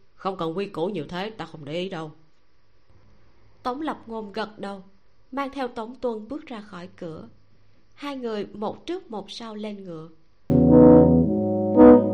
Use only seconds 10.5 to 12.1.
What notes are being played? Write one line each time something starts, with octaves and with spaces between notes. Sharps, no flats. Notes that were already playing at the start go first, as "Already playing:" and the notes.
Already playing: E2 C#3 F#3
B3 D#4
G#2 F#3
B3 D#4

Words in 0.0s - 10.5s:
không cần quy củ nhiều thế ta không để ý đâu. Tống lập ngôn gật đầu mang theo tống tuân bước ra khỏi cửa. Hai người một trước một sau lên ngựa.